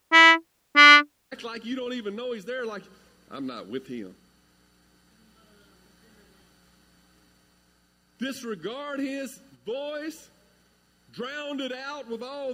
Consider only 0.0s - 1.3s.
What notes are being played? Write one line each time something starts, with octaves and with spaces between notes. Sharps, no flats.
E4
D4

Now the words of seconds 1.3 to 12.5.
act like you don't even know He's there, like, I'm not with Him. Disregard His voice, drowned it out with all